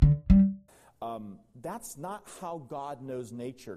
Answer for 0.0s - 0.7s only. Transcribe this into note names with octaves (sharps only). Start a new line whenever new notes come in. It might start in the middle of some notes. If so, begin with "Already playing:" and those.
D3
G3